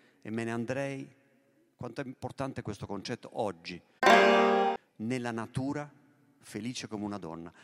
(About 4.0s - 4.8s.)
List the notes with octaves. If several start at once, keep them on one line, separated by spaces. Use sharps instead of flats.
G3 A#3 C4 G#4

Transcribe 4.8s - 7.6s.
nella natura felice come una donna.